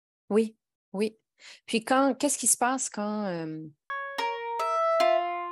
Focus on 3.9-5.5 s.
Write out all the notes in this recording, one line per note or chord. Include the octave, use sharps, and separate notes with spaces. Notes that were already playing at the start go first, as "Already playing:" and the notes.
Already playing: C#5
A#4
E5
F4